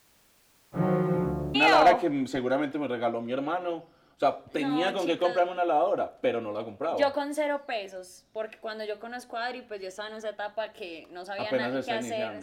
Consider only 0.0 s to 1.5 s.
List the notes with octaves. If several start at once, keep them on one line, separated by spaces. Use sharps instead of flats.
D#3 F3 F#3
D2